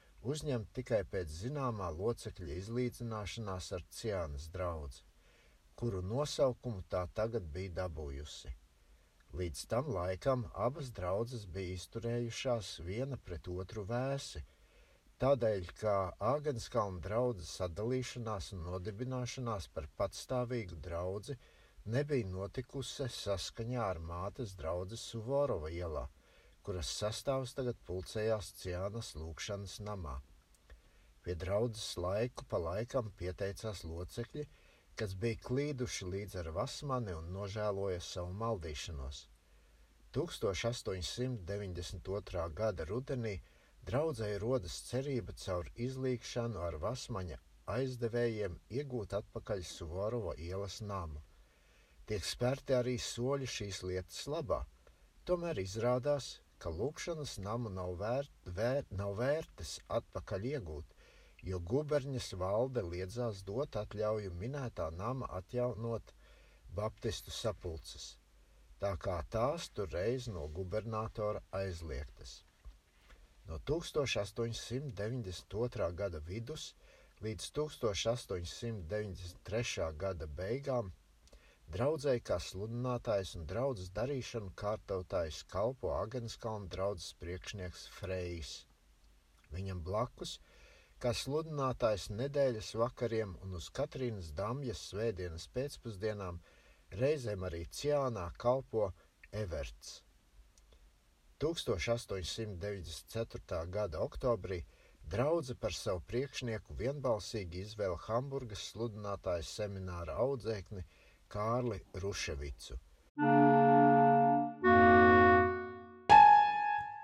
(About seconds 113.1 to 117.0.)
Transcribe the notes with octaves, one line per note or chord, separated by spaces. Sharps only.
C#3 A#3 D4
F2 G#2 A#3 F#4
G#5 A5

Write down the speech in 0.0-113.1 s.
uzņemt tikai pēc zināmā locekļa izlīdzināšanās ar Ciānas draugu, kuru nosaukumu tā tagad bija dabūjusi. Līdz tam laikam abas draudzes bija izturējušās viena pret otru vēsi, tādēļ, ka Āgenskalna draudzes sadalīšanās un nodibināšanās par patstāvīgu draugu nebija notikusi saskaņā ar mātes draugu Suvorova ielā– kuras sastāvs tagad pulcējās Ciānas lūkšanas namā. Pie draudzes laiku pa laikam pieteicās locekļi, kas bija klīduši līdz ar vasmani un nožēloja savu maldīšanos. 1892. gada rudenī draudzēji rodas cerība caur izlīgšanu ar vasmaņa aizdevējiem iegūt atpakaļ Suvorova ielas namu. Tiek spērti arī soļi šīs lietas labā, tomēr izrādās, ka lūkšanas namu nav, vērt, vēr, nav vērtas atpakaļ iegūt, jo guberņas valde liedzās dot atļauju minētā nama atjaunot baptistu sapulces, tā kā tās tur reiz no gubernatora aizliegtas. No 1892. gada vidus līdz 1893. gada beigām Draudzēji kā sludinātājs un draudzes darīšanu kārtotājs kalpo Agenskalna draudzes priekšnieks Frejs. Viņam blakus, kā sludinātājs nedēļas vakariem un uz Katrīnas Damjas svētdienas pēcpusdienām, reizēm arī Ciānā kalpo Everts. 1894. gada oktobrī Draudze par savu priekšnieku vienbalsīgi izvēla Hamburgas sludinātāja semināra audzēkni Kārli Ruševicu,